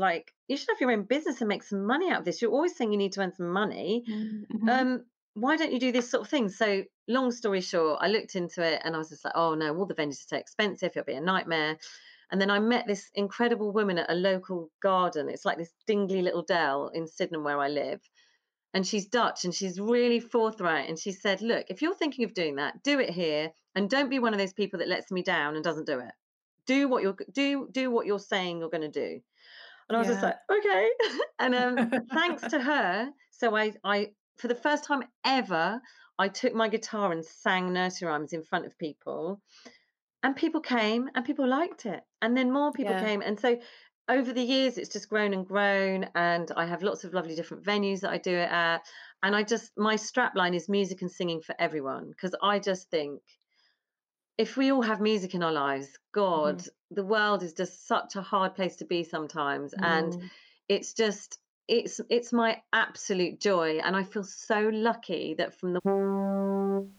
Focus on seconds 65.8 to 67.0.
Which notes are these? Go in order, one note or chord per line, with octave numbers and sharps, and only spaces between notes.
G3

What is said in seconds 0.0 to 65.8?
Like you should have your own business and make some money out of this. You're always saying you need to earn some money. Mm-hmm. um why don't you do this sort of thing? So long story short i looked into it and i was just like oh no all the venues are so expensive. It'll be a nightmare and then I met this incredible woman at a local garden. It's like this dingly little dell in Sydenham where I live. And she's Dutch and she's really forthright. And she said, Look, if you're thinking of doing that, do it here and don't be one of those people that lets me down and doesn't do it. Do what you're do do what you're saying you're going to do. And I was yeah. just like, okay. and um, thanks to her, so I I for the first time ever, I took my guitar and sang nursery rhymes in front of people. And people came and people liked it. And then more people Yeah. came. And so over the years, it's just grown and grown. And I have lots of lovely different venues that I do it at. And I just, my strapline is music and singing for everyone. Because I just think if we all have music in our lives, God, the world is just such a hard place to be sometimes. And Mm. it's just it's it's my absolute joy and i feel so lucky that from the